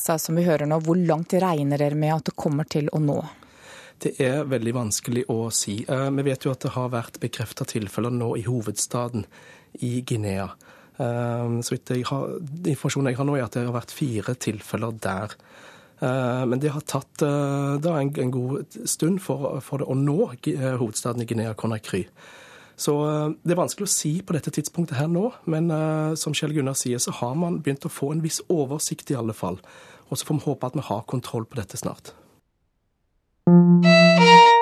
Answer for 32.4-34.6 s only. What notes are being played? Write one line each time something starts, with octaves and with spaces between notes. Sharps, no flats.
F3
E5
A#4 A#5